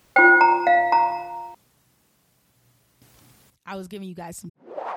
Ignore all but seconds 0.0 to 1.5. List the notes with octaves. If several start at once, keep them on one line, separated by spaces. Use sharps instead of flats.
F4 C5 G5
A#5
F5
A#5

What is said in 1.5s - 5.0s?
I was giving you guys some